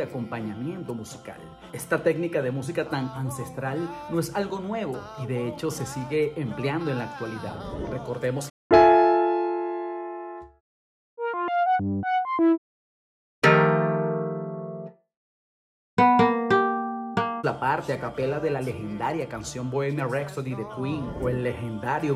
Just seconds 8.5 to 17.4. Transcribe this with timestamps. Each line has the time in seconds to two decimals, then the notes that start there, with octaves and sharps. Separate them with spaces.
8.71 F4 A4 E5 G#5
11.17 A#4
11.34 F4
11.48 F5
11.66 F#5
11.79 G2
12.03 F#5
12.25 C6
12.39 E4
13.43 D#3 F3 A3 G4 A#4
15.98 B3
16.19 A#3
16.50 G4
17.17 A#3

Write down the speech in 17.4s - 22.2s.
la parte a capela de la legendaria canción Bohemian Rhapsody de Queen o el legendario